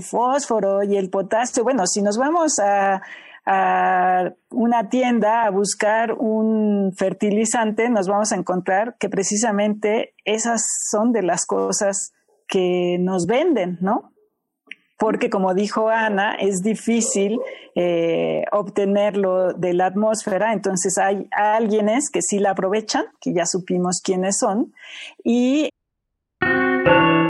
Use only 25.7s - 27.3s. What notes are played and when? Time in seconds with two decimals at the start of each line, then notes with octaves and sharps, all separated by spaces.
26.42 C4 F#4
26.86 E3 D4 C5 C#5 A5